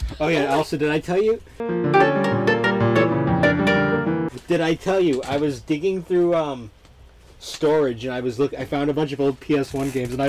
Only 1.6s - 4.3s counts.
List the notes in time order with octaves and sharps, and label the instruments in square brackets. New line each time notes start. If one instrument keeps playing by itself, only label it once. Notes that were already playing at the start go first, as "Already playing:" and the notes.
Already playing: [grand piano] A#3
F3
D3
[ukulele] G4
[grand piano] C#4 [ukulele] A4
[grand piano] G3
[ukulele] A#4
[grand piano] A#2
[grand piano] A#3 [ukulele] A4
[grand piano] G3 [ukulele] A#4
[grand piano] A#2
[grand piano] E3 [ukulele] A4 C#5
[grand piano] C#3
F2
[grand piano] D4 [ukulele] A#4 D5
[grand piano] G3
[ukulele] A#4 D5
[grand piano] D3
A#3
E3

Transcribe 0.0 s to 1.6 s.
Oh yeah, Oh also did I tell you